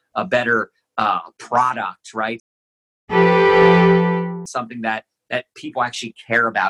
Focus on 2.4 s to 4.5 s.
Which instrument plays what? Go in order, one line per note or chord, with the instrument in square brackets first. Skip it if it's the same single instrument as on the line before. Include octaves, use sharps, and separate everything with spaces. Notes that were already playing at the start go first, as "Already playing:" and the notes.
[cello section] F3 G4 A4 B4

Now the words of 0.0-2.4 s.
a better uh, product right?